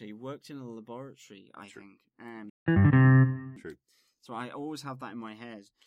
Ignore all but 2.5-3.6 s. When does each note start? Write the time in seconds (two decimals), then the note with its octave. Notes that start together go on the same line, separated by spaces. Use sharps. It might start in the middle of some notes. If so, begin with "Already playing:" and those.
2.68 E3
2.76 G2
2.84 D3
2.93 C3